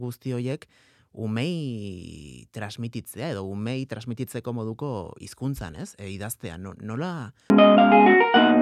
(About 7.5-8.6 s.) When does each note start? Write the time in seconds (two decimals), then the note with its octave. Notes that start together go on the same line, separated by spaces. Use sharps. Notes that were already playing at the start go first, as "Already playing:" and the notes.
Already playing: B2 G#3 C#4
7.58 D#5
7.78 F5
7.92 G#4
8.06 F#4
8.20 A#4
8.34 B2 A#3 D#4 F#5